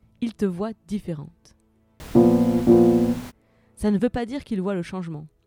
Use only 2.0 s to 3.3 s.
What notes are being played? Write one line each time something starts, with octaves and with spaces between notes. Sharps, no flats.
A#2 F3 B3
A#2 F3 B3